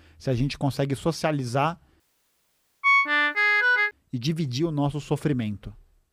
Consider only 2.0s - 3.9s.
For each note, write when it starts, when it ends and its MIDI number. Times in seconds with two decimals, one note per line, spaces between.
2.85 3.01 85
3.08 3.27 62
3.36 3.60 68
3.61 3.74 71
3.77 3.85 68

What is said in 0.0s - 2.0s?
se a gente consegue socializar